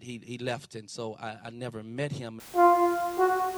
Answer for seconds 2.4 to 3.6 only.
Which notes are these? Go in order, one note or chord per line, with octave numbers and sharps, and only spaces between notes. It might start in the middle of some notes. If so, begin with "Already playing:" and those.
F4
F#4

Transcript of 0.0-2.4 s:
he he left, and so I, I never met him